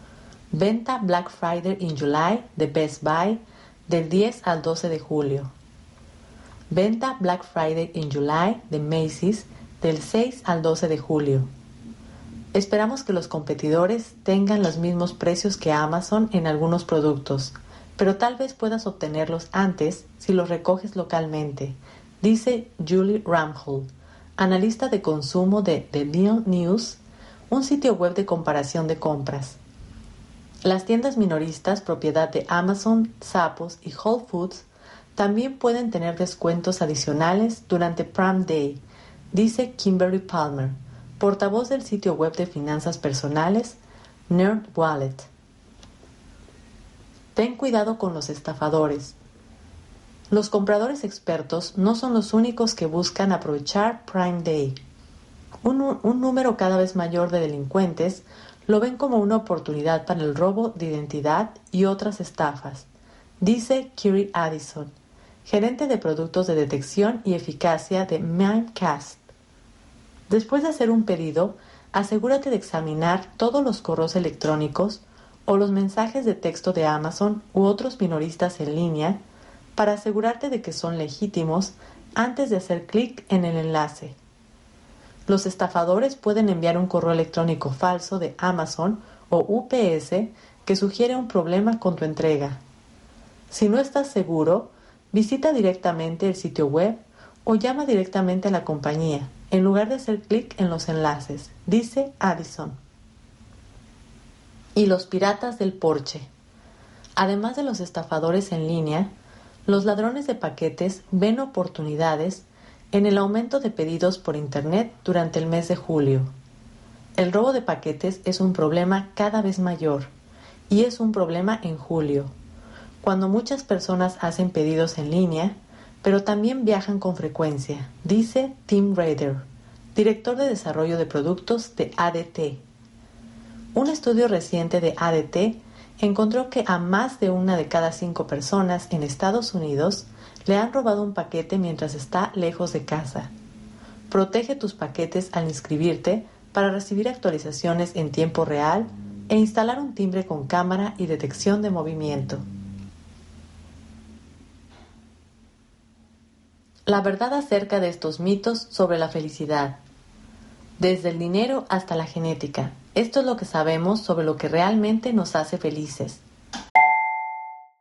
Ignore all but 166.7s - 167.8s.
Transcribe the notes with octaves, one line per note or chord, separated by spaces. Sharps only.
F#5 A5 C7